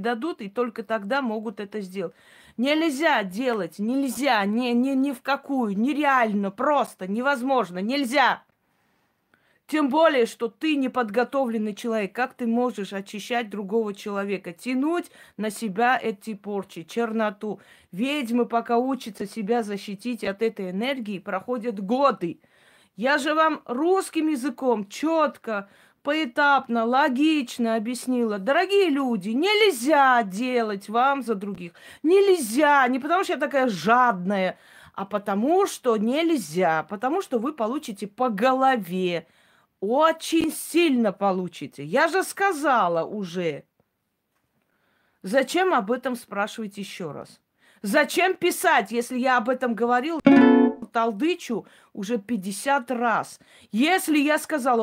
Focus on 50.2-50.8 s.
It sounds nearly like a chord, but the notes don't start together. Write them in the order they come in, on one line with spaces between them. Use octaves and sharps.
C#4 F4 B3 A4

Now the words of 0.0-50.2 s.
дадут, и только тогда могут это сделать. Нельзя делать, нельзя, ни, ни, ни в какую, нереально, просто, невозможно, нельзя. Тем более, что ты неподготовленный человек. Как ты можешь очищать другого человека? Тянуть на себя эти порчи, черноту. Ведьмы, пока учатся себя защитить от этой энергии, проходят годы. Я же вам русским языком четко, поэтапно, логично объяснила. Дорогие люди, нельзя делать вам за других. Нельзя. Не потому что я такая жадная, а потому что нельзя. Потому что вы получите по голове. Очень сильно получите. Я же сказала уже. Зачем об этом спрашивать еще раз? Зачем писать, если я об этом говорил